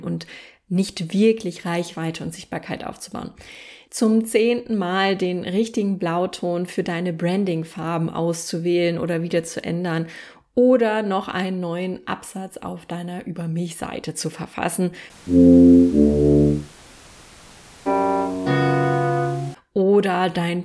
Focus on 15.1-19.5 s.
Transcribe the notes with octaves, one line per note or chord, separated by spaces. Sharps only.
F2
D2
F#2 G3
C#3 B3 F4 F#4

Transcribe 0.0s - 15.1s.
und nicht wirklich Reichweite und Sichtbarkeit aufzubauen. Zum zehnten Mal den richtigen Blauton für deine Brandingfarben auszuwählen oder wieder zu ändern oder noch einen neuen Absatz auf deiner Über mich Seite zu verfassen